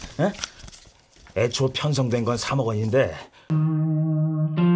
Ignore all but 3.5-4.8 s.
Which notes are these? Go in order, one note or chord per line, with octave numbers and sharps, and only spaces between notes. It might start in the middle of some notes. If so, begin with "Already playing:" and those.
Already playing: D#3
F3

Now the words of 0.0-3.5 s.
에? 애초 편성된 건 3억 원인데